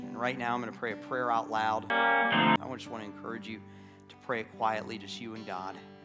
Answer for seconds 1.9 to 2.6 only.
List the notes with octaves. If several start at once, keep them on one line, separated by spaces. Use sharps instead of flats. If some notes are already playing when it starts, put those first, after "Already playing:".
Already playing: G3 A#3 C#4
D3 F3 A3 C4 D#4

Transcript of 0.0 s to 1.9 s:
And right now, I'm going to pray a prayer out loud.